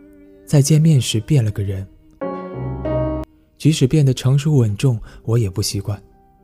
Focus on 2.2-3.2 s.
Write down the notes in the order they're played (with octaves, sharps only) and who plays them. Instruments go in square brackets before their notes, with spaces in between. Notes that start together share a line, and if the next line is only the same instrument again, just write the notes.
[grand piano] F#3 [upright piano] C#4
[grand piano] C2
[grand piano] C2 [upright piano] D#4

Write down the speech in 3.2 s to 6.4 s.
即使变得成熟稳重，我也不习惯，